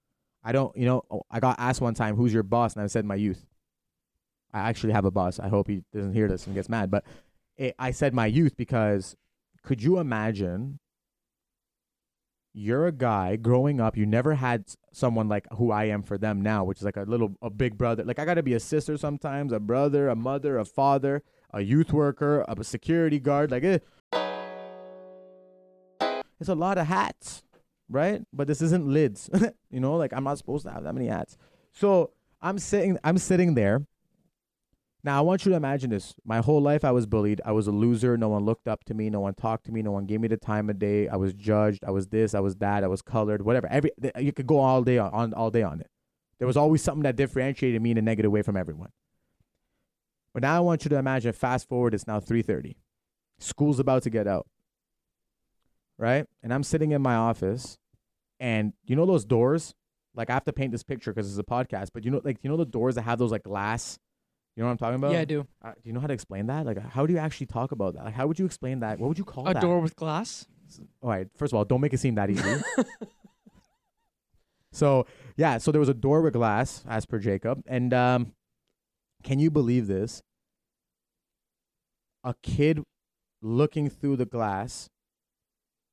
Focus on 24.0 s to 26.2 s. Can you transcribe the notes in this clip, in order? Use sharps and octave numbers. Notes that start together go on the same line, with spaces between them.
F#3 B3 D#4 G#4 B4
C4 E4 G#4 B4 D#5